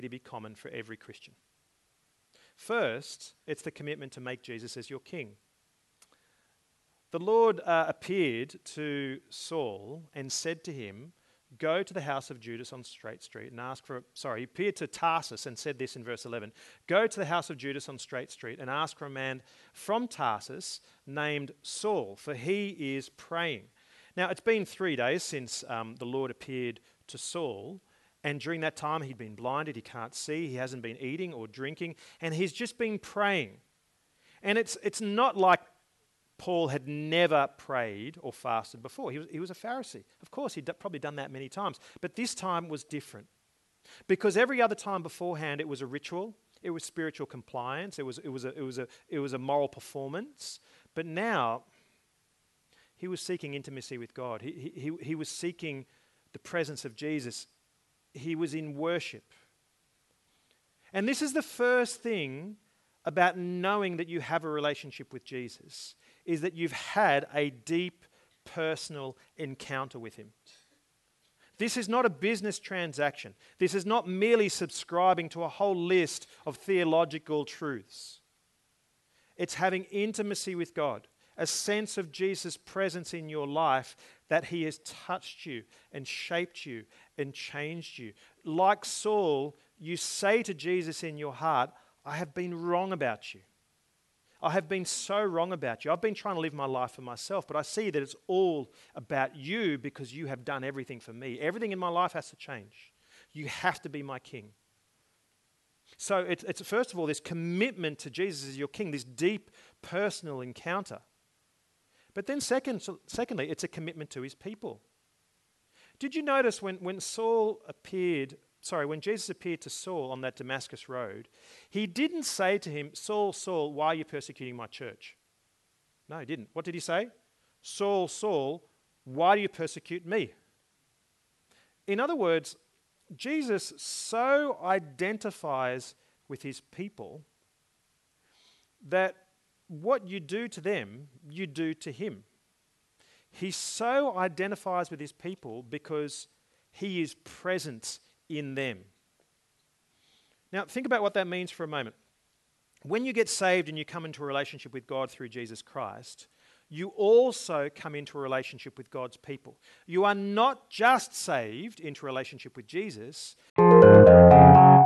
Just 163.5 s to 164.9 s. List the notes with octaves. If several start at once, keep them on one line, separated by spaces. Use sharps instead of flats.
F3 G#4
A#4
G#2 C5
C5
F2 D#5
C#3 F#5
F#3 F#5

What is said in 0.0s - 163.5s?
to be common for every Christian. First, it's the commitment to make Jesus as your king. The Lord uh, appeared to Saul and said to him, Go to the house of Judas on Straight Street and ask for. Sorry, he appeared to Tarsus and said this in verse 11 Go to the house of Judas on Straight Street and ask for a man from Tarsus named Saul, for he is praying. Now, it's been three days since um, the Lord appeared to Saul, and during that time, he'd been blinded, he can't see, he hasn't been eating or drinking, and he's just been praying. And it's, it's not like Paul had never prayed or fasted before. He was, he was a Pharisee. Of course, he'd probably done that many times. But this time was different. Because every other time beforehand, it was a ritual, it was spiritual compliance, it was, it was, a, it was, a, it was a moral performance. But now, he was seeking intimacy with God. He, he, he was seeking the presence of Jesus he was in worship. And this is the first thing about knowing that you have a relationship with Jesus is that you've had a deep personal encounter with Him. This is not a business transaction. This is not merely subscribing to a whole list of theological truths. It's having intimacy with God, a sense of Jesus' presence in your life that He has touched you and shaped you and changed you. Like Saul, you say to Jesus in your heart, I have been wrong about you. I have been so wrong about you. I've been trying to live my life for myself, but I see that it's all about you because you have done everything for me. Everything in my life has to change. You have to be my king. So it's, it's first of all this commitment to Jesus as your king, this deep personal encounter. But then, second, secondly, it's a commitment to his people. Did you notice when, when Saul appeared sorry, when Jesus appeared to Saul on that Damascus road, he didn't say to him, Saul, Saul, why are you persecuting my church? No, he didn't. What did he say? Saul, Saul, why do you persecute me? In other words, Jesus so identifies with his people that what you do to them, you do to him. He so identifies with his people because he is present in them. Now, think about what that means for a moment. When you get saved and you come into a relationship with God through Jesus Christ, you also come into a relationship with God's people. You are not just saved into a relationship with Jesus,